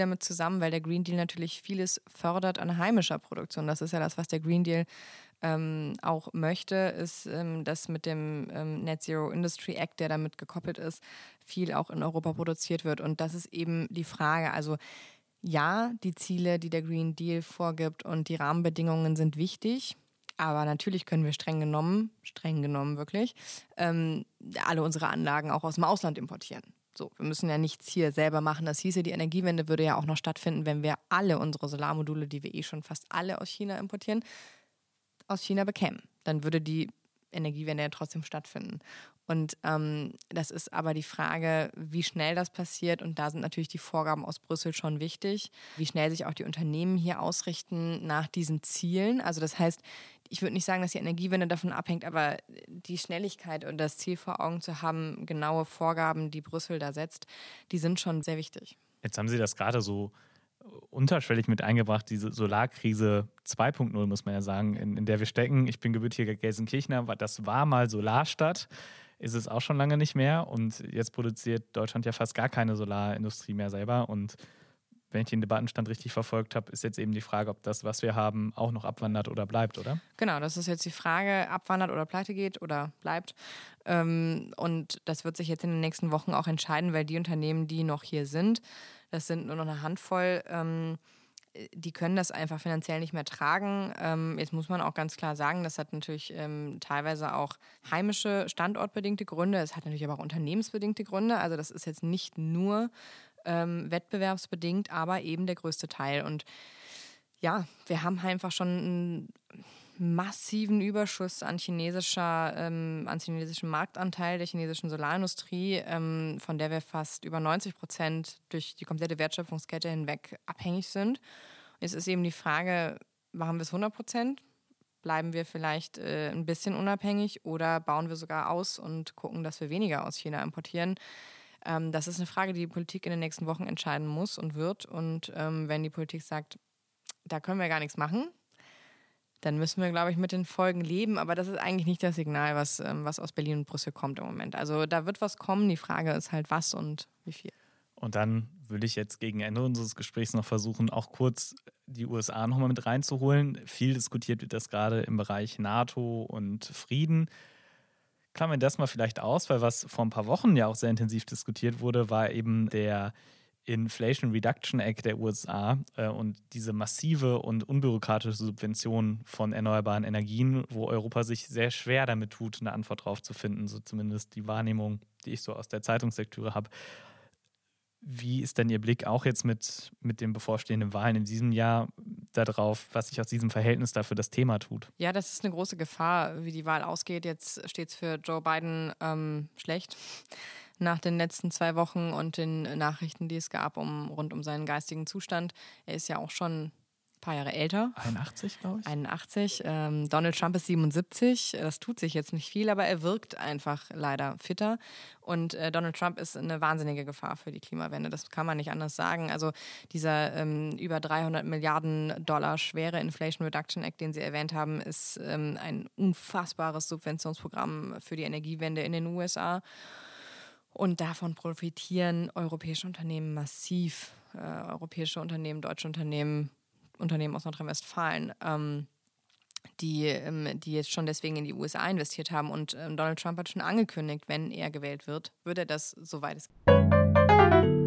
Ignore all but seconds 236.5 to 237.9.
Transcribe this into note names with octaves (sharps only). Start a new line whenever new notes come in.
F#2 D#3 G#3 B4 C#5
C5 D5
C5 D5
G#4
F4 G4
E4 F#4
D3 F#3 B3 E4 A4